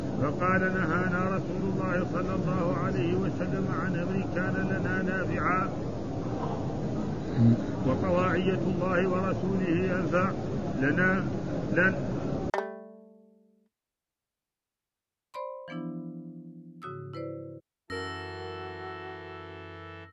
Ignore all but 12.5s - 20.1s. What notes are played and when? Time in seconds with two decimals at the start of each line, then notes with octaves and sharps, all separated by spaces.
12.54 G3 A3
15.34 C5 D5 B5 C6
15.68 E3 F3 B3 D4 E4
16.82 G#2 C#3 F#4 D#6 E6
17.13 E4 B4 C5 D5
17.90 F#2 E3 F#4 A4 A#4 E6 A#6